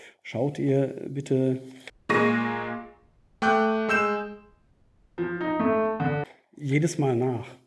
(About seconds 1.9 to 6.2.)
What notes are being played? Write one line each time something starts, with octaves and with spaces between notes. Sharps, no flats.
A#2 G#3 A#3 C#6 A#6 D#7
A3 G5 D6 F#6 G6
G#3 E6 G6 E7
F3
D#4
A3
D3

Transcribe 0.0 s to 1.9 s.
schaut ihr bitte